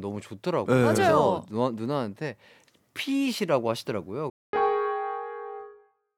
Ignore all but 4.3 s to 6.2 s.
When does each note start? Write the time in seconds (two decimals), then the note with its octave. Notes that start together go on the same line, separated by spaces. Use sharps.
4.53 G#4 A#4 G5 C#6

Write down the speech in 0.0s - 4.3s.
너무 좋더라고요. 네. 그래서 맞아요. 누나, 누나한테 핏이라고 하시더라고요.